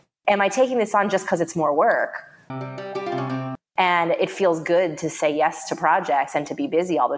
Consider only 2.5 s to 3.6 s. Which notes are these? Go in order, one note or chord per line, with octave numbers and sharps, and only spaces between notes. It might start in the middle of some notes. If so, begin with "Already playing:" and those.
Already playing: C3 G4
G3
G3
G3 G4
F4
C3
C#4
C3 C4